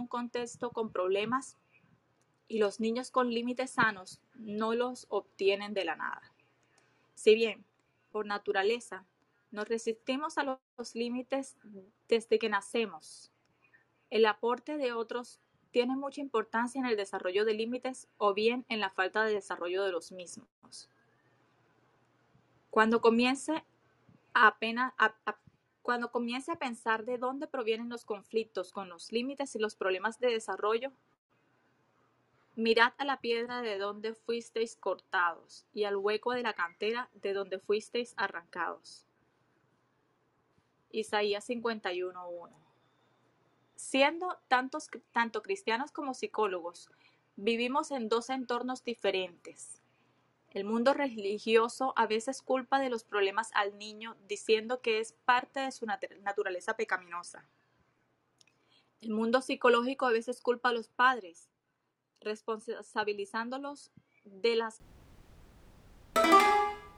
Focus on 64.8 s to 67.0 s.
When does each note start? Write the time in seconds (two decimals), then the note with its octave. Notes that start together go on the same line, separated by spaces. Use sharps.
66.16 E5
66.24 E4
66.32 G4
66.40 G#4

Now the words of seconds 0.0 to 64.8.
un contexto con problemas y los niños con límites sanos no los obtienen de la nada. Si bien, por naturaleza, nos resistimos a los límites desde que nacemos, el aporte de otros tiene mucha importancia en el desarrollo de límites o bien en la falta de desarrollo de los mismos. Cuando comience a, pensar de dónde provienen los conflictos con los límites y los problemas de desarrollo, mirad a la piedra de donde fuisteis cortados y al hueco de la cantera de donde fuisteis arrancados. Isaías 51.1 Siendo tantos, tanto cristianos como psicólogos, vivimos en dos entornos diferentes. El mundo religioso a veces culpa de los problemas al niño diciendo que es parte de su nat- naturaleza pecaminosa. El mundo psicológico a veces culpa a los padres, responsabilizándolos de las